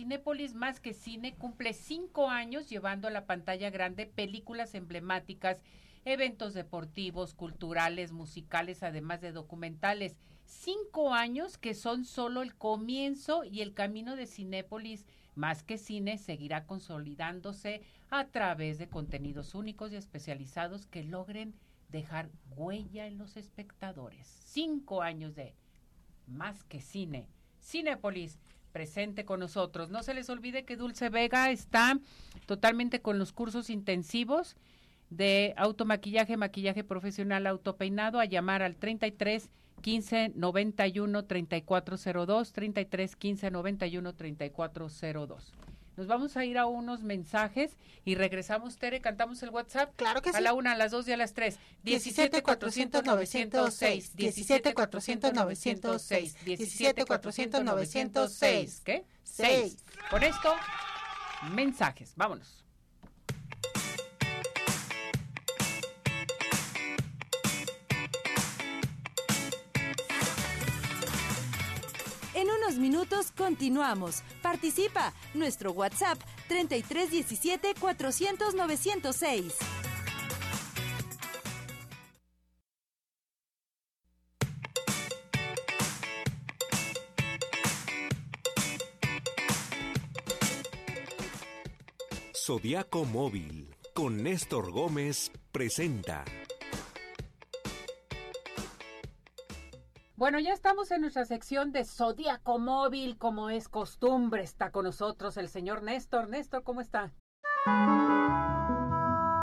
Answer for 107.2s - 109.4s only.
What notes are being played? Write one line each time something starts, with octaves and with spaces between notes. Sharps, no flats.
D5
C#5
G#3 G#4 B4
D4 A4 C#5
A4
D4 G#4 B4
C#2 E4
C#2
B3
F#2 E4
F#2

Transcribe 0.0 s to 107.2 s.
Cinépolis más que cine cumple cinco años llevando a la pantalla grande películas emblemáticas, eventos deportivos, culturales, musicales, además de documentales cinco años que son solo el comienzo y el camino de Cinépolis más que cine seguirá consolidándose a través de contenidos únicos y especializados que logren dejar huella en los espectadores. Cinco años de más que cine. Cinépolis presente con nosotros. No se les olvide que Dulce Vega está totalmente con los cursos intensivos de automaquillaje, maquillaje profesional, autopeinado, a llamar al 33 15 91 3402, 33 15 91 3402. Nos vamos a ir a unos mensajes y regresamos, Tere, cantamos el WhatsApp. Claro que sí. A la una, a las dos y a las tres. 17 400 906, 17 400 906, 17 400 906. ¿Qué? 6. Con esto, mensajes. Vámonos. Unos minutos continuamos. Participa. Nuestro WhatsApp 3317 400 906. Zodiaco Móvil con Néstor Gómez presenta. Bueno, ya estamos en nuestra sección de Zodíaco Móvil, como es costumbre. Está con nosotros el señor Néstor. Néstor, ¿cómo está?